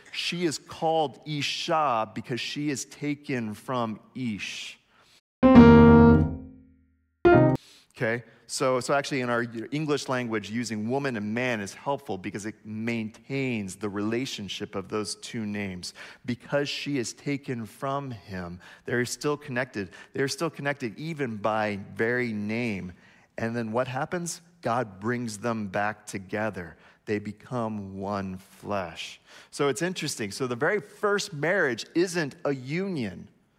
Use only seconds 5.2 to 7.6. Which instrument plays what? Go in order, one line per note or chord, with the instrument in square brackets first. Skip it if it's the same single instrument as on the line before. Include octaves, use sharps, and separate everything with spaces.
[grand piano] C4
F1 D#2 D#3 A#3
F4
C3 D#3 D#4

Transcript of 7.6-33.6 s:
Okay? So, so actually, in our English language, using woman and man is helpful because it maintains the relationship of those two names. Because she is taken from him, they're still connected. They're still connected even by very name. And then what happens? God brings them back together. They become one flesh. So it's interesting. So the very first marriage isn't a union,